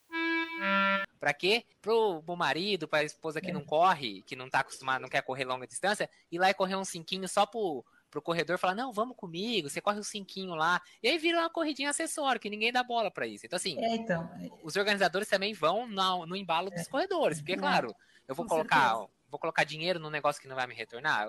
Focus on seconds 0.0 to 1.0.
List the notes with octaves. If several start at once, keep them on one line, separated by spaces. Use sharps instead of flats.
E4
G3